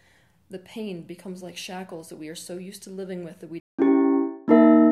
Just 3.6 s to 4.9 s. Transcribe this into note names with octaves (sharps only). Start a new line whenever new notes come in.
C#4 E4 G4
A#3 D#4 A#4 E5